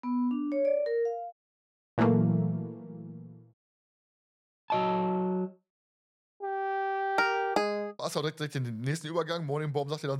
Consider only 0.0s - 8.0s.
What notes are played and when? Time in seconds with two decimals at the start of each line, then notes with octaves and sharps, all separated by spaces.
0.03 B3
0.31 D4
0.52 C#5
0.65 D5
0.86 A#4
1.05 F5
1.98 A#2 E3 F#3 A3 A#3
4.70 F#3 D#5 A5
6.43 G4
7.18 A#4
7.56 G#3 G#4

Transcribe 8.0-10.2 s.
wir direkt, direkt den nächsten Übergang. Morning Bomb sagt ja dann